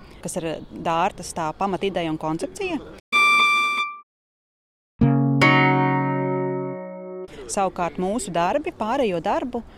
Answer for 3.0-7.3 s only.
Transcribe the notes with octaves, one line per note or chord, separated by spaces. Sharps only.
D6
C#3 A#3
F#3 D#4